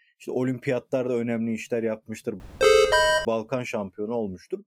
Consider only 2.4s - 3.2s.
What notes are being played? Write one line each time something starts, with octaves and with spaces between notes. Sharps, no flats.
G#4 A4 C5
D#5 B5 G6